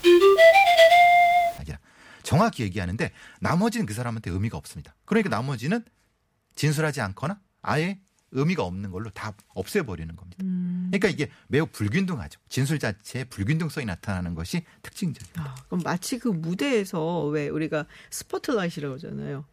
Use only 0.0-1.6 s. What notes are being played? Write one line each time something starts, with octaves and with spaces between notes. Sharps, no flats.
F4
G4
E5
G5
F5
E5
F5